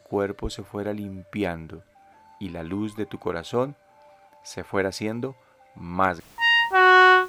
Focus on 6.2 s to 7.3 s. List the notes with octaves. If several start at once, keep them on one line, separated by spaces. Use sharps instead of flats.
A#5
F#4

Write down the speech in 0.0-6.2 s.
cuerpo se fuera limpiando y la luz de tu corazón se fuera haciendo más